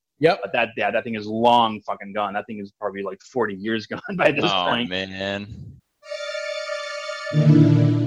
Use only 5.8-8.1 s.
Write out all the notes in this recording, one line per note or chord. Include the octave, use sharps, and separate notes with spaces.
D5 D#5 D6 F6 A6 C#7
A#2 D3 D#3 D4 E4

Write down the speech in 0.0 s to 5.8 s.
yep But that yeah, that thing is long fucking gone. That thing is probably like forty years gone by this Oh point. man.